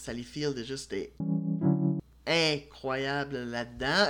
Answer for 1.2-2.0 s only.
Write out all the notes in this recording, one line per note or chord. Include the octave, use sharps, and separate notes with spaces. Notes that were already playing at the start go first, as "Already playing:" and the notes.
Already playing: E3 G3 C#4
D3 F#3 C#4 E4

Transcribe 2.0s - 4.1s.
incroyable là-dedans.